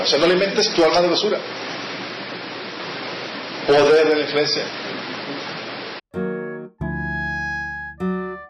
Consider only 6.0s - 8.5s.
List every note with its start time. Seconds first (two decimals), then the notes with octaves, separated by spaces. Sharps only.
6.14 D#3 F#3 A#3 C#5
6.81 D2 F3 E4 G#5
8.00 F#3 D5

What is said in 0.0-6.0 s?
O sea, no alimentes tu alma de basura. Poder de la influencia.